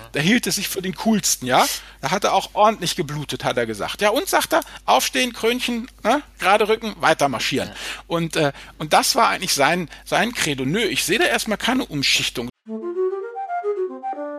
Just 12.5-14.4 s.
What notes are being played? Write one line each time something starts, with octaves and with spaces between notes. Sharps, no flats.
A3
F4
F#4
G4
A#4
G5
F5
G#4
F#4
C4
G5
D4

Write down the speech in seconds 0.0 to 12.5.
Da hielt er sich für den coolsten, ja? Da hat er auch ordentlich geblutet, hat er gesagt. Ja, und sagt er, aufstehen, Krönchen, ne, gerade Rücken, weitermachen marschieren. Und, äh, und das war eigentlich sein, sein Credo. Nö, ich sehe da erstmal keine Umschichtung.